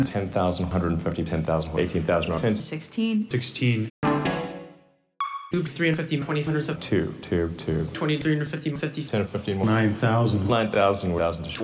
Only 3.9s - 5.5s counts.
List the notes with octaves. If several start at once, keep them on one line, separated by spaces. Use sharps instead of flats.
D3 G3 A3 C4 D4
E3 F#3 C#4
C#6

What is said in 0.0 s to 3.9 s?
Ten thousand, hundred and fifty, ten thousand, eighteen thousand, ten. Sixteen. Sixteen.